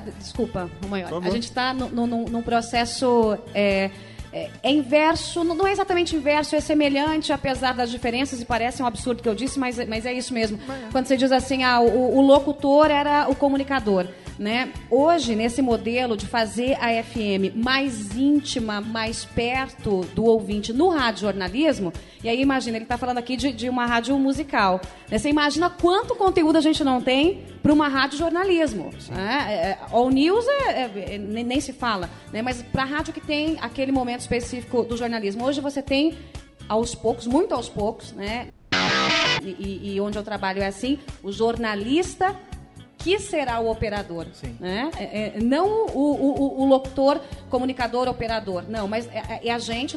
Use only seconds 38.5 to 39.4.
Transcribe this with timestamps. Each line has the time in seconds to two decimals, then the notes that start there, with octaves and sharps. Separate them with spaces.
38.73 F#2
38.88 C2
39.09 D#4 E4
39.25 D3 B4